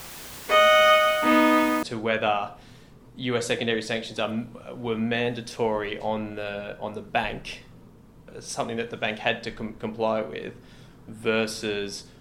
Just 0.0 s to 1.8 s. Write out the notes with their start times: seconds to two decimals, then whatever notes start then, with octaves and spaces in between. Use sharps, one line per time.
0.50 D#5 F#5
1.23 B3 D#4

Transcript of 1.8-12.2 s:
to whether US secondary sanctions are, were mandatory on the, on the bank, something that the bank had to com- comply with, versus